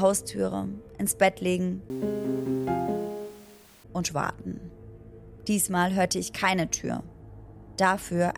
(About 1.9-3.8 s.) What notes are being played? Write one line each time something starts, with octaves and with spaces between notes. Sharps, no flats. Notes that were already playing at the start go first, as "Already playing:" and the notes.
Already playing: C3
G#3
C3
C3
F3 F5 G#5
G#3